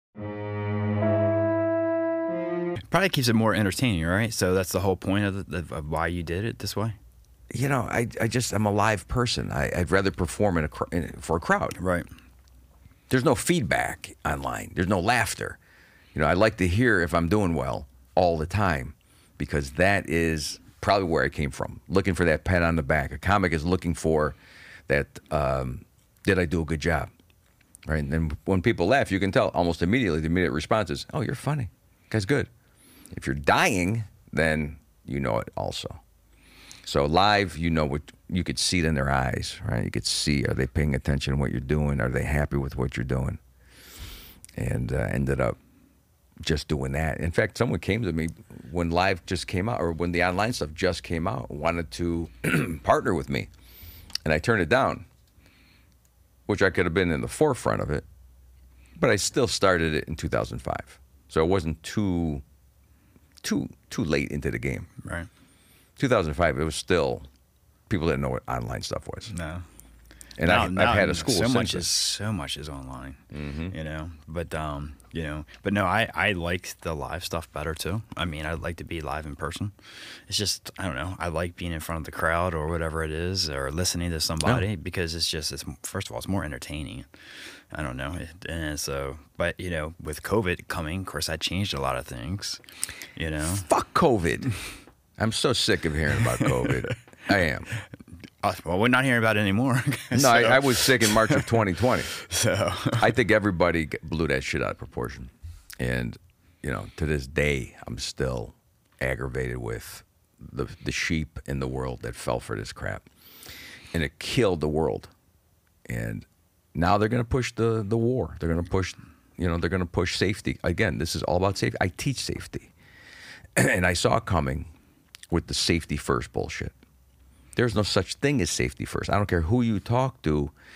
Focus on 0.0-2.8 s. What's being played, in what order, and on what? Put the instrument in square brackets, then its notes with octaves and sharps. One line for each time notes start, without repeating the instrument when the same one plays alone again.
[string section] G#2
[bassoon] E4
[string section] F3